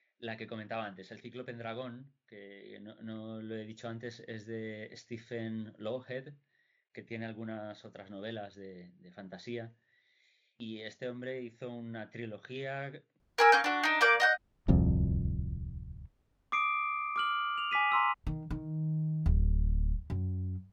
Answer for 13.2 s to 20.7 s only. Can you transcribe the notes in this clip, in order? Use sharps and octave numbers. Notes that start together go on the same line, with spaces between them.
A#4 G#5 E6
A#3 C#4 G6
D4 F#4
D4 D#4
A#3 D5 D6 G6
D#5 F#5 G6
D1 C2 F2
D6 D#6 C7 D7
D6 F6 F#7
F7
G#5 D6 B6 D#7
A#5 C6 E6
D#3
D#3
D1
F#2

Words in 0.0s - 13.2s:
la que comentaba antes, el ciclo Pendragón, que no, lo he dicho antes, es de Stephen Lowhead, que tiene algunas otras novelas de, fantasía. Y este hombre hizo una trilogía,